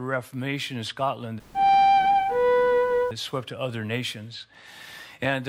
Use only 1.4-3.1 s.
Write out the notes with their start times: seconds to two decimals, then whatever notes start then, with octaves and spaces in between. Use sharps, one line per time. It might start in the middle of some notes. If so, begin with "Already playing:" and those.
1.58 G5
2.33 B4